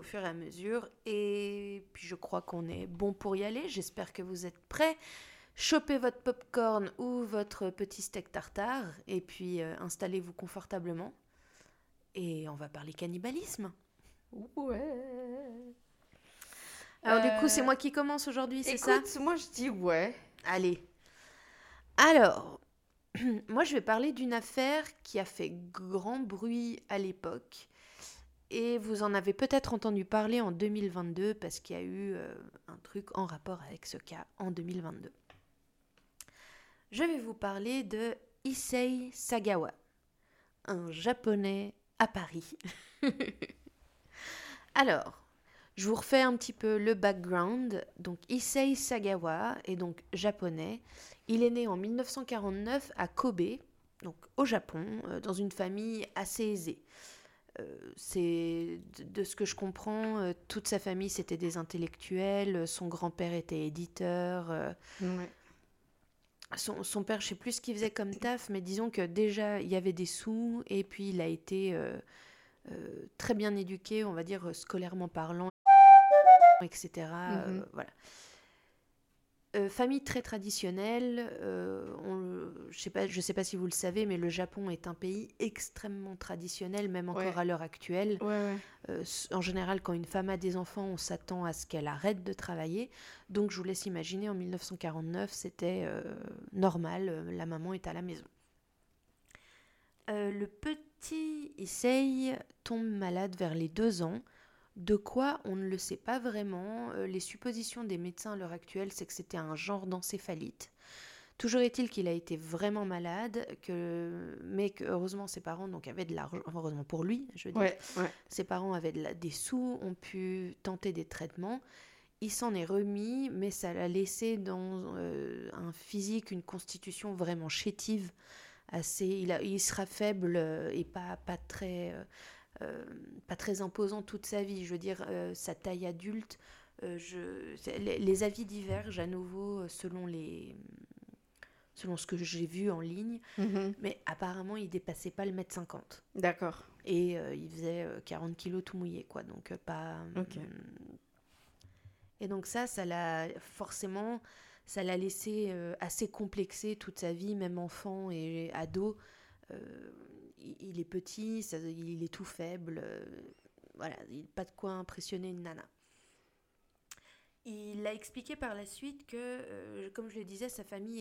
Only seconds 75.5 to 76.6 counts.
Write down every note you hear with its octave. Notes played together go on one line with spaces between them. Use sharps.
G5
D5
F#5
F5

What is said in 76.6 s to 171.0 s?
etc. Mm-hmm. voilà. Euh, famille très traditionnelle. Euh, je ne sais, pas si vous le savez, mais le Japon est un pays extrêmement traditionnel, même encore à l'heure actuelle. Euh, en général, quand une femme a des enfants, on s'attend à ce qu'elle arrête de travailler. Donc, je vous laisse imaginer, en 1949, c'était normal, la maman est à la maison. le petit Issei tombe malade vers les deux ans. De quoi on ne le sait pas vraiment. Euh, les suppositions des médecins à l'heure actuelle, c'est que c'était un genre d'encéphalite. Toujours est-il qu'il a été vraiment malade, que, mais que heureusement ses parents donc, avaient de l'argent, heureusement pour lui, je veux dire, ses parents avaient des sous, ont pu tenter des traitements. Il s'en est remis, mais ça l'a laissé dans euh, un physique, une constitution vraiment chétive. Assez, il, il sera faible euh, et pas, pas très euh, pas très imposant toute sa vie. Je veux dire, euh, sa taille adulte, euh, je, les, avis divergent à nouveau selon les selon ce que j'ai vu en ligne, mhm. mais apparemment il dépassait pas le mètre 50. D'accord. Et il faisait 40 kilos tout mouillé, quoi, donc pas... Et donc ça, ça l'a forcément, ça l'a laissé assez complexé toute sa vie, même enfant et ado il est petit, il est tout faible. Euh, voilà, il pas de quoi impressionner une nana. Il a expliqué par la suite que, euh, comme je le disais, sa famille